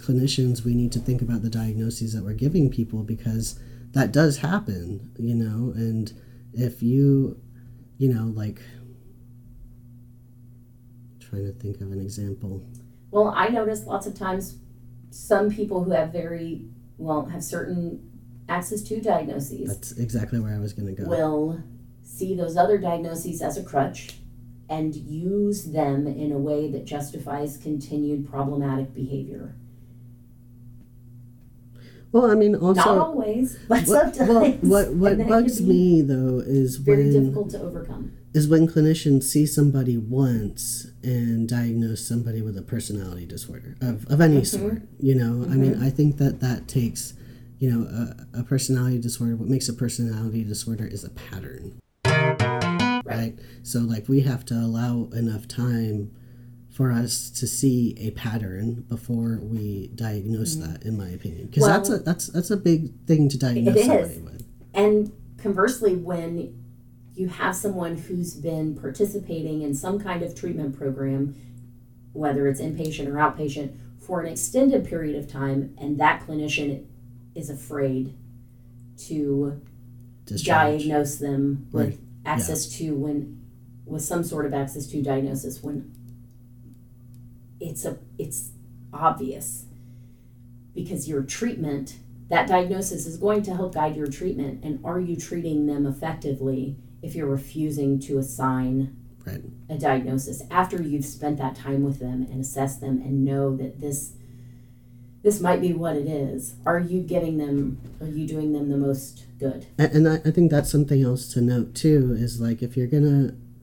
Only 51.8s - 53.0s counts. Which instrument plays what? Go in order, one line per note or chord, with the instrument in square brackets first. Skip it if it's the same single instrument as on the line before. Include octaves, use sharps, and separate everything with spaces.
[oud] C3 D#3
B2 A#4
F3
B3